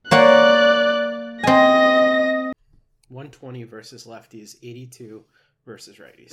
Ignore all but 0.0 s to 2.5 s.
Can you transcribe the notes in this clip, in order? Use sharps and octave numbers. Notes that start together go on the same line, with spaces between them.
A#3 C#5 D5 F#5 F#6
C4 D#5 G#5 A#6